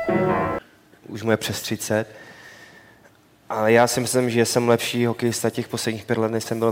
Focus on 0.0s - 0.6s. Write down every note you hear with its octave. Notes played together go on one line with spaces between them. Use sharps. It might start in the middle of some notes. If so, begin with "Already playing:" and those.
Already playing: E5
D#3 F#3
D#2